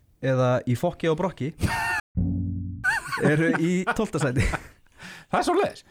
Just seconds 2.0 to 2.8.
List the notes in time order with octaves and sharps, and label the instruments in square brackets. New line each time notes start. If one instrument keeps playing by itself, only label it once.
[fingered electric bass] A#1 F#2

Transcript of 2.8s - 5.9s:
eru í tóltasæti Það er svo leiðis.